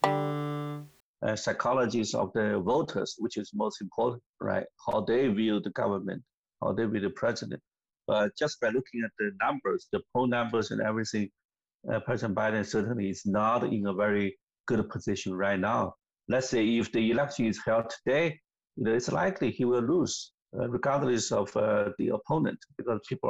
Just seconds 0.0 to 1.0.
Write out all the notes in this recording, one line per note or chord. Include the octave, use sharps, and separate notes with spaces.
D3 G3